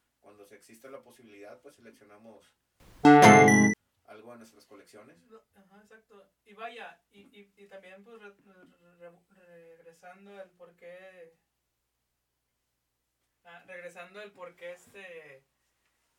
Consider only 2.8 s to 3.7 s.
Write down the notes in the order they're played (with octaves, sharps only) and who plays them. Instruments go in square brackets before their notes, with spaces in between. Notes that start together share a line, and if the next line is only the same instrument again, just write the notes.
[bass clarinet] D3 [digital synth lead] D4
[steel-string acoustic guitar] G#2 C3 G#3 [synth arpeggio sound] F3 A3 A4 [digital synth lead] C7
[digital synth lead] B6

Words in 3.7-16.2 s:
algo de nuestras colecciones. No, Ajá, exacto. Y vaya, y, y, y también pues re- re- re- regresando al por qué... Ah, regresando al por qué este...